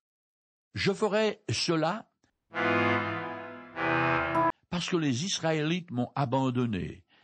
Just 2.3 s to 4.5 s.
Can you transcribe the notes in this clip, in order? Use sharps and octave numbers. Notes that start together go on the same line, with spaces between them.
G#2 E3 B3 F4
E2 C3 E3
E4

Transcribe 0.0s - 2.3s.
Je ferai cela